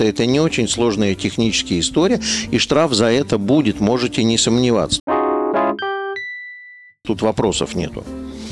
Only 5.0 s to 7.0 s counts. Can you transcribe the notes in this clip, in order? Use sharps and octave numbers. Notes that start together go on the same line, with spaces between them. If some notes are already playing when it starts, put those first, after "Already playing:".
C#4 D#4 F4 F#4 G#4
G#3 C#4 E4 F4 G#4
G4 G6
B6